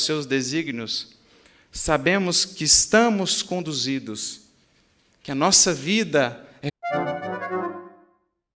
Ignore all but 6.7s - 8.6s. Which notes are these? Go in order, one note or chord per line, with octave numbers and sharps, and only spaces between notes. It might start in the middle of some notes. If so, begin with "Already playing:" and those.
F5
F2 D3 F3 D5 F#5
D5 F#5
G#2 F#3 D5 F#5
B4 D5
C#5 F5
G#2 F#3 F#4
F4